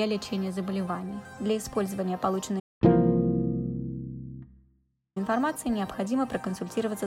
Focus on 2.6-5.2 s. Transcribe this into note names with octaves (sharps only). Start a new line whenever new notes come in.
C2 E3 F3 A#3